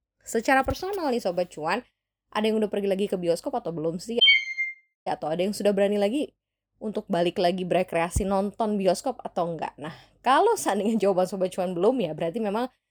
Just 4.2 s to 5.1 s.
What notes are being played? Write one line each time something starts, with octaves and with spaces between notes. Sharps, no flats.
G7
C#7
C7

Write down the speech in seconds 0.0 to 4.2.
Secara personal nih Sobat Cuan, ada yang udah pergi lagi ke bioskop atau belum sih?